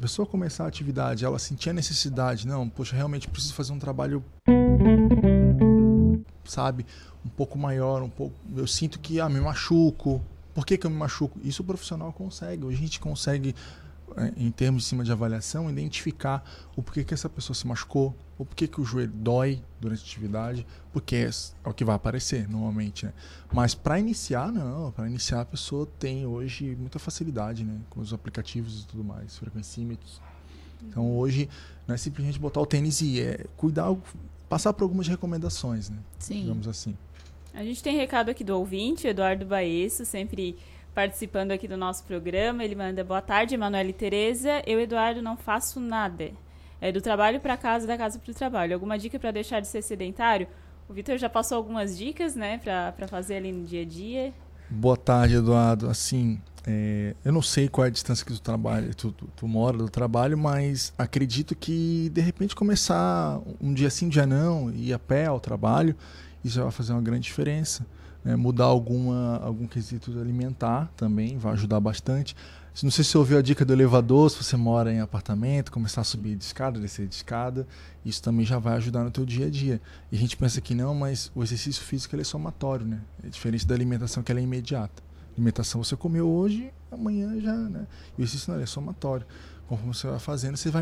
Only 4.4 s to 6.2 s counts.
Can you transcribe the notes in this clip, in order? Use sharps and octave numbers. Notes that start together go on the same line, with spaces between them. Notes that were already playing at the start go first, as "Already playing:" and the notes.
C2 B3
C2
G3
C2 A3
A3
C2
B3
A3
C2 G3
C3
C2 A3
C3
E2